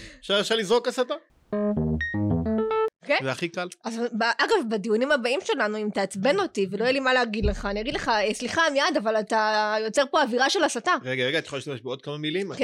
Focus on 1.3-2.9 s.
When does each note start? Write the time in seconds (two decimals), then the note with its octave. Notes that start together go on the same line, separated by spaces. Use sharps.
1.53 G#3
1.77 D#2
2.01 A#6
2.14 G#2
2.30 E2
2.46 A3
2.58 A4
2.71 A4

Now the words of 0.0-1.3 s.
אפשר לזרוק הסתה.